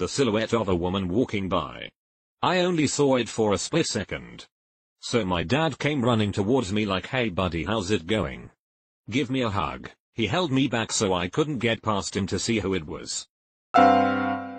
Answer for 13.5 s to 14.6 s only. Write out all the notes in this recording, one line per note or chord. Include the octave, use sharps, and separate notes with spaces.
G2 C4 B4 F5 F#5 E6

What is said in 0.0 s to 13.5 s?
the silhouette of a woman walking by. I only saw it for a split second. So my dad came running towards me like hey buddy how's it going? Give me a hug. He held me back so I couldn't get past him to see who it was.